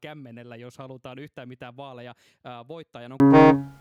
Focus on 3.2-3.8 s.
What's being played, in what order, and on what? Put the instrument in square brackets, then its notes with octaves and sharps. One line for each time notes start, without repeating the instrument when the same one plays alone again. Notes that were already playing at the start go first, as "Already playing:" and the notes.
Already playing: [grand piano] C#3
[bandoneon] D#3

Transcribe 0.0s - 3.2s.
kämmenellä, jos halutaan yhtään mitään vaaleja ää, voittaa. Ja ne on